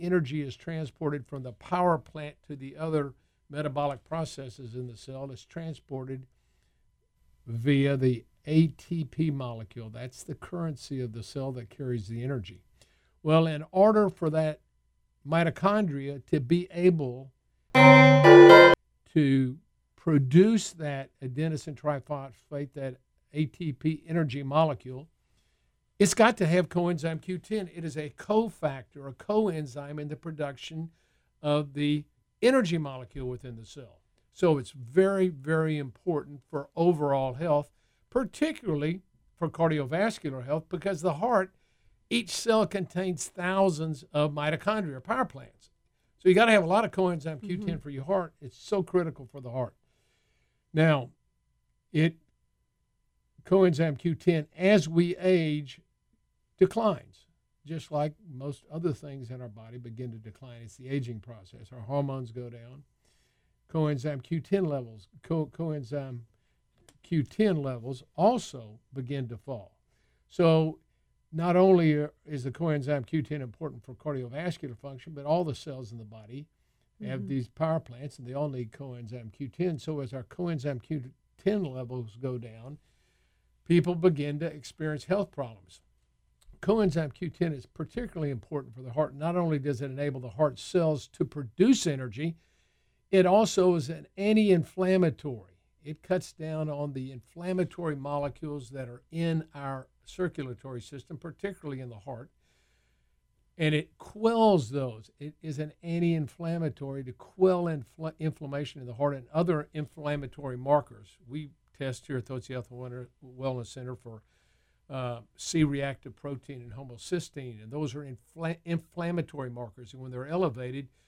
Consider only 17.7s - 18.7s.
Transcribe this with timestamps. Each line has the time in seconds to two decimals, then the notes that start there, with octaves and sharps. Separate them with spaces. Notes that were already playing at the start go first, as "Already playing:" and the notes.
17.75 D3 C4 C#5 A#5
18.24 F4 A4 B4 D5 G5
18.50 A#4 C5 D#5 B5